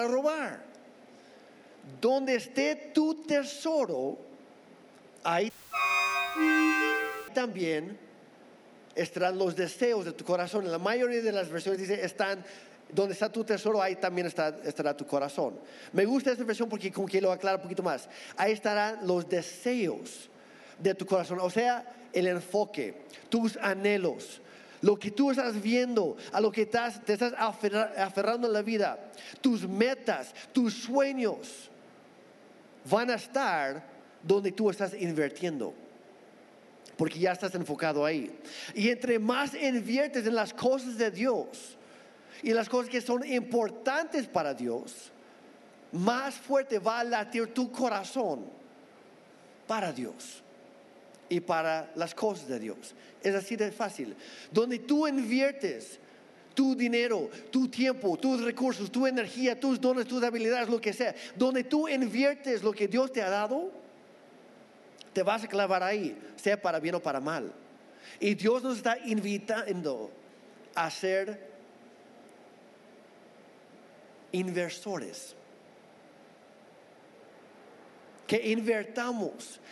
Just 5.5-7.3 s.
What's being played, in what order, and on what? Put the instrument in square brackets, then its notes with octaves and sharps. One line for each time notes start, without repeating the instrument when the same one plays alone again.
[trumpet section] G3 C#6 D#6 [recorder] F5
[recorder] D#4 [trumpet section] G4 C5
[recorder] A4